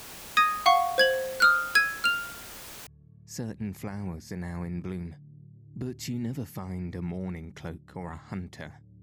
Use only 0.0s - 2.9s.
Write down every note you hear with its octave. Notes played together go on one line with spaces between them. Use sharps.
D#6 G#6 A#6 D#7
F5 F#5 C#6
C5 G#6 F#7
D#6 F6 F#6
E6 G#6 D#7
F6 F7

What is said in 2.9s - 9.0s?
Certain flowers are now in bloom, but you never find a mourning cloak or a hunter,